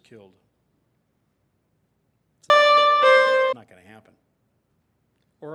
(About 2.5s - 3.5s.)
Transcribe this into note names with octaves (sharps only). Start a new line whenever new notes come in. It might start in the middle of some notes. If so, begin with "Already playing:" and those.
Already playing: D5
C5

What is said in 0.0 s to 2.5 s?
killed. It's